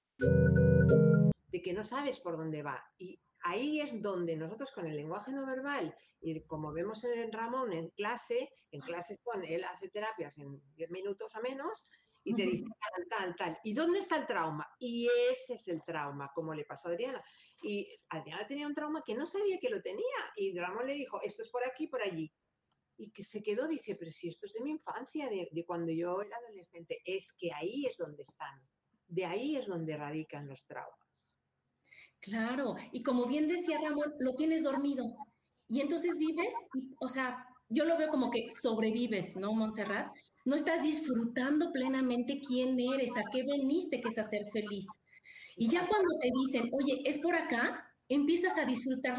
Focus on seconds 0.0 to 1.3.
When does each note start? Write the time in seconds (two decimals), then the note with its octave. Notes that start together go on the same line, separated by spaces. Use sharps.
0.21 F2 C3 D#3 F#3 B4
0.56 B4
0.89 C#3 E3 G#3 A#4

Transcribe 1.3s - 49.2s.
de que no sabes por dónde va. Ahí es donde nosotros con el lenguaje no verbal, y como vemos en Ramón en clase, en clases con él hace terapias en 10 minutos o menos, y te dice tal, tal, tal. ¿Y dónde está el trauma? Y ese es el trauma, como le pasó a Adriana. Y Adriana tenía un trauma que no sabía que lo tenía. Y Ramón le dijo, esto es por aquí, por allí y que se quedó, dice, pero si esto es de mi infancia, de, cuando yo era adolescente, es que ahí es donde están, de ahí es donde radican los traumas. Claro, y como bien decía Ramón, lo tienes dormido y entonces vives, o sea, yo lo veo como que sobrevives, ¿no, Montserrat? No estás disfrutando plenamente quién eres, a qué veniste, que es a ser feliz. Y ya cuando te dicen, oye, es por acá, empiezas a disfrutar